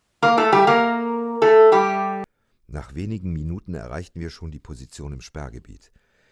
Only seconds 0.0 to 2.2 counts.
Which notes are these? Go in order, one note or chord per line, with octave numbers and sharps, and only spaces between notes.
A#3 A#4
A3 A4
G3 G4
A#3 A#4
A3 A4
G3 G4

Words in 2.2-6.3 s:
Nach wenigen Minuten erreichten wir schon die Position im Sperrgebiet.